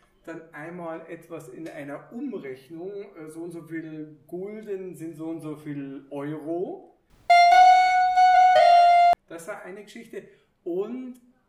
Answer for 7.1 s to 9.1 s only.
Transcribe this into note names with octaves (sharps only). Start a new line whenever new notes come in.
F5
F#5
F#5
F5
F#5
D#5
F5